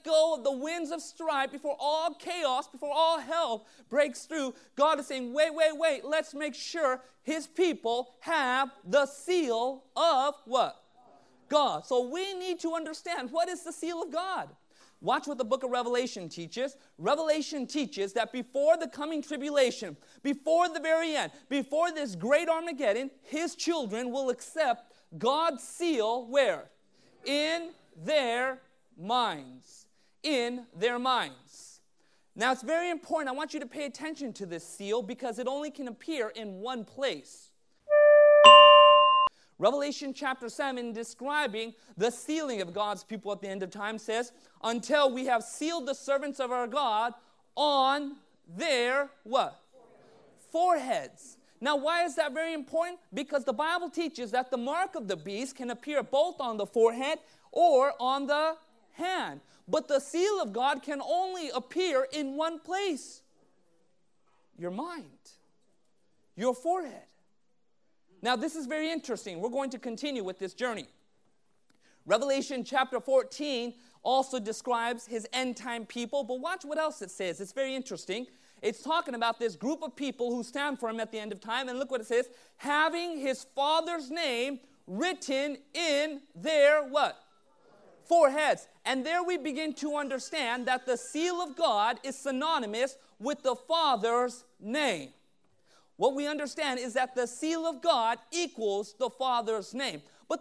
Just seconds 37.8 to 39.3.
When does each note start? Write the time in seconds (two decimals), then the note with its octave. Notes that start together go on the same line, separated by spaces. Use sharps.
37.89 D5
38.44 C6 F7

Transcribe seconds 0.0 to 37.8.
go of the winds of strife, before all chaos, before all hell breaks through, God is saying, wait, wait, wait, let's make sure his people have the seal of what? God. So we need to understand what is the seal of God? Watch what the book of Revelation teaches. Revelation teaches that before the coming tribulation, before the very end, before this great Armageddon, his children will accept God's seal where? In their minds. In their minds. Now it's very important. I want you to pay attention to this seal because it only can appear in one place.